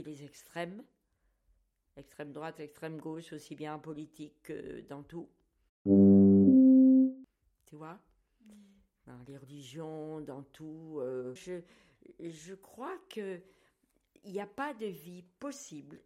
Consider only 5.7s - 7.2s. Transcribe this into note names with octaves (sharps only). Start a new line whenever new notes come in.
G2
C4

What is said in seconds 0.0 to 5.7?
les extrêmes, extrême droite, extrême gauche, aussi bien en politique que dans tout.